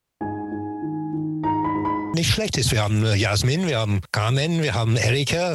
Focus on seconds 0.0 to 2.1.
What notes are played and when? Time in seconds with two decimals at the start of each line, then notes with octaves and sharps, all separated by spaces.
0.21 G#2 G#5
0.51 G#2
0.82 D#3
1.13 D#3
1.44 G#2 A#5
1.64 B5
1.74 G#2
1.85 B5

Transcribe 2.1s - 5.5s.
nicht schlecht ist. Wir haben äh, Jasmin, wir haben Carmen, wir haben Erika.